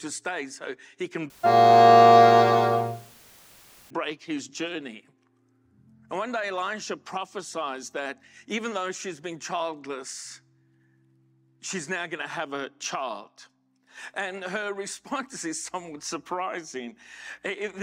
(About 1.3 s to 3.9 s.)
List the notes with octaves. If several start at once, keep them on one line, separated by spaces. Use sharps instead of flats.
A#2 G#3 A#3 F#4 F5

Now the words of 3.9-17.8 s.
break his journey. And one day Elisha prophesies that even though she's been childless, she's now going to have a child. And her response is somewhat surprising. The